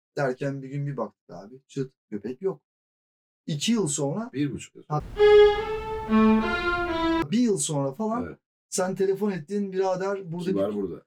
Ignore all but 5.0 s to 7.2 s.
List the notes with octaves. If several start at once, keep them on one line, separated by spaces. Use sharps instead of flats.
G#4
A4
A3
F4
E4